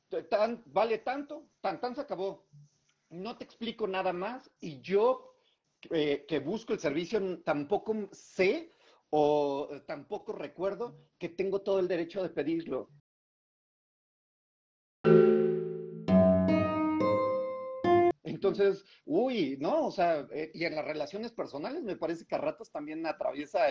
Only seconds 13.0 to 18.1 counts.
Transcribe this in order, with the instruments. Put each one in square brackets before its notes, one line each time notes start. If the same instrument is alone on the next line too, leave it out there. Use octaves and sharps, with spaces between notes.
[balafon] E3 A3 F#4 G4 A4 C5
[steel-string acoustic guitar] F#2
D#4
C5
F4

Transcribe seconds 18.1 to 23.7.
Entonces, uy, ¿no? O sea, eh, y en las relaciones personales me parece que a ratos también atraviesa